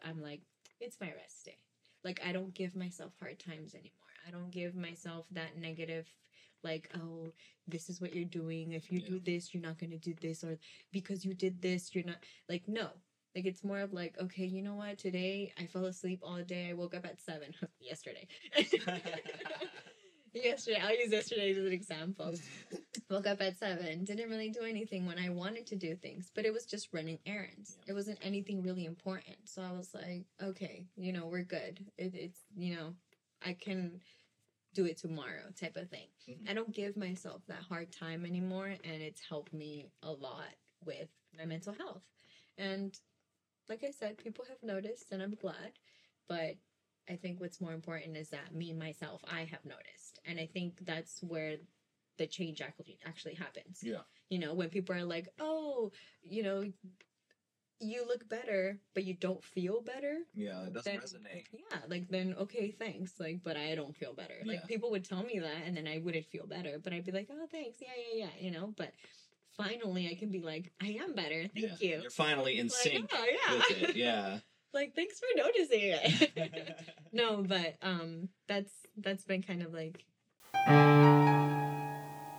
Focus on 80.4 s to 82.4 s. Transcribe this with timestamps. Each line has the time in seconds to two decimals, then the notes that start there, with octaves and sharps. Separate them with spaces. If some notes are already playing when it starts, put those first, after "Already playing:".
80.54 G5
80.66 D3
80.78 G#5
81.03 A#5
81.22 A#5
81.27 G#5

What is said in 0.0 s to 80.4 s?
I'm like it's my rest day. Like I don't give myself hard times anymore. I don't give myself that negative like oh this is what you're doing. If you do this you're not going to do this or because you did this you're not like no. Like it's more of like okay you know what? Today I fell asleep all day. I woke up at 7 yesterday yesterday I'll use yesterday as an example woke up at seven didn't really do anything when i wanted to do things but it was just running errands Yeah. it wasn't anything really important so i was like okay you know we're good it, it's you know i can do it tomorrow type of thing. Mhm. I don't give myself that hard time anymore and it's helped me a lot with my mental health. And like I said, people have noticed and I'm glad, but I think what's more important is that me myself I have noticed. And I think that's where the change actually actually happens. Yeah. You know, when people are like, "Oh, you know, you look better, but you don't feel better." Yeah, it doesn't then resonate. yeah like then okay thanks like but i don't feel better Yeah. like people would tell me that and then i wouldn't feel better but i'd be like oh thanks yeah yeah yeah you know but finally i can be like i am better thank you You're finally in Like, sync oh, yeah. with it. Yeah. Like thanks for noticing it no but um that's that's been kind of like